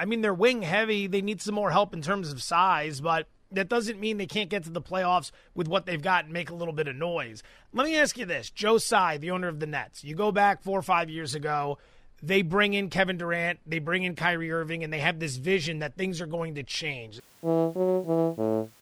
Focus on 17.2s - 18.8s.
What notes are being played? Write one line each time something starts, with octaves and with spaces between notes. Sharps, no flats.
E3
F#3
E3
A2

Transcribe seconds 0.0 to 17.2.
I mean, they're wing heavy. They need some more help in terms of size, but that doesn't mean they can't get to the playoffs with what they've got and make a little bit of noise. Let me ask you this Joe Tsai, the owner of the Nets, you go back four or five years ago they bring in Kevin Durant, they bring in Kyrie Irving, and they have this vision that things are going to change.